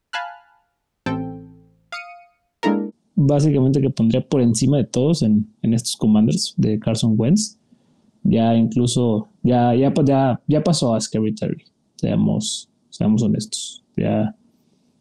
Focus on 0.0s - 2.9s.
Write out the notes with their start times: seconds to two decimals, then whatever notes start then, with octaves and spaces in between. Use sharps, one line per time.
0.13 F5 G#5 A5 B5 F6 F#6
1.06 A1 C4 A4 G5
1.92 F5 D#6 C#7 D#7
2.63 G#3 A#3 D4 E4 A4 A#4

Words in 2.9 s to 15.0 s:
básicamente que pondría por encima de todos en, estos commanders de Carson Wentz. Ya incluso, ya, ya, ya, ya pasó a Scary Terry. Seamos, seamos honestos. Ya,